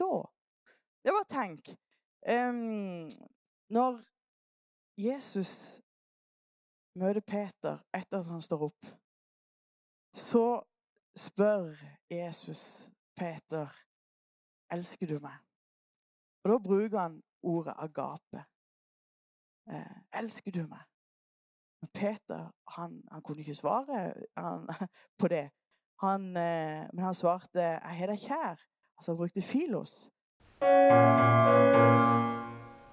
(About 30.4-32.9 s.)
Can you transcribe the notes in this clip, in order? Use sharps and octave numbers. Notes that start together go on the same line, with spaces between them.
C#4 F#5
A#2
E5
A#2
C#4 B4
A#2 A#4